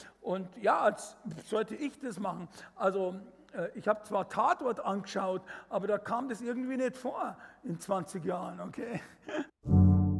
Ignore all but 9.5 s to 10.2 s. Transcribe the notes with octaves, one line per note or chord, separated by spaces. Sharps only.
F#1 F#2 D3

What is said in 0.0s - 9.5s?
Und ja, als sollte ich das machen. Also äh, ich habe zwar Tatort angeschaut, aber da kam das irgendwie nicht vor in 20 Jahren, okay?